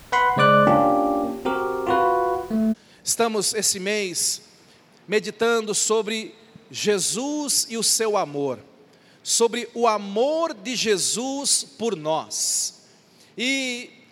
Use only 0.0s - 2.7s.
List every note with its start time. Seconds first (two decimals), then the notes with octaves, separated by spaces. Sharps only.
0.12 B4 F#5 B5 C6
0.36 C#3 G#3 C5 D5 D6 F#6
0.67 A#3 C#4 D4 F4 G4
1.45 C4 F#4 G4 A#4
1.87 F4 F#4 B4
2.51 A3